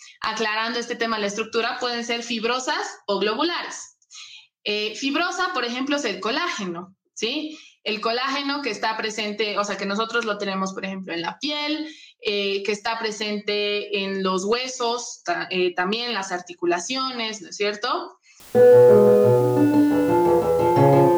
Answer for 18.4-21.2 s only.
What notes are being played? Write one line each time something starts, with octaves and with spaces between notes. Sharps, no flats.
B3
B2
G#3
B3
B2
D4
D4
D4
E2
F3
E2
E2
F3
C#3
F3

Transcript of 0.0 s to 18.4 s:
aclarando este tema, la estructura pueden ser fibrosas o globulares. Eh, fibrosa, por ejemplo, es el colágeno, ¿sí? El colágeno que está presente, o sea, que nosotros lo tenemos, por ejemplo, en la piel, eh, que está presente en los huesos, eh, también las articulaciones, ¿no es cierto?